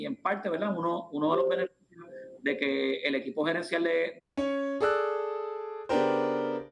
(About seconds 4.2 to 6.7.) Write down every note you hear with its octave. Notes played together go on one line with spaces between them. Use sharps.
C#4 C#5
G#4 A4 D5 E6 F#6
C#3 B3 D4 G4 A#4 C5